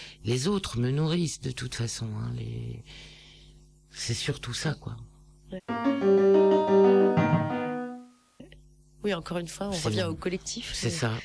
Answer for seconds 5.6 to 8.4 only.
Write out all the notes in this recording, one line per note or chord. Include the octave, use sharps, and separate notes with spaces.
A#3
C#4
G3
G3
D#4
D#4
G3
B3
D#4
D#3
D#3
B3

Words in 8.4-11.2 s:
Oui, encore une fois, on revient bien. au collectif C'est et, ça.